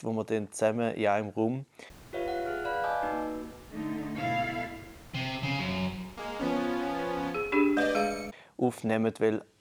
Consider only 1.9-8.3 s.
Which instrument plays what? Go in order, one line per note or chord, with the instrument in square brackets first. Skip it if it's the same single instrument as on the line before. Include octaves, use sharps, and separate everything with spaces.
[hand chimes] F4 G4 B4 C#5 E5 F5
F4 F#5
G#4 F6 F#6
B4 D5 F5 B5 F#6
D#5 G#5 A5 D6 E6 G6
A#3 D#4 F#4 B4
[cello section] D3 A3 D#4
G#2 B2 E4 A4 F5
[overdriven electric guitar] C3
C#3
F#2
[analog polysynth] G#3 A#3
F3 B3 C#4
[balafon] G#4
D4 G4 G#4
[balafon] A3 B4 [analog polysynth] D5 D#5
[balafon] G#3 G#4 F5 [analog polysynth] C#7